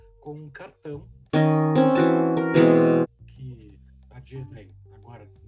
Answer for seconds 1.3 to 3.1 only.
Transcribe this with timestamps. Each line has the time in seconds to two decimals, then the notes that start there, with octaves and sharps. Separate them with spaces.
1.33 D#3 C#4 D#5
1.75 C4 C#4
1.95 E3 F#4 A5
2.37 A#4
2.54 B2 E3 G#3 C4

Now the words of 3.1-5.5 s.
que a Disney, agora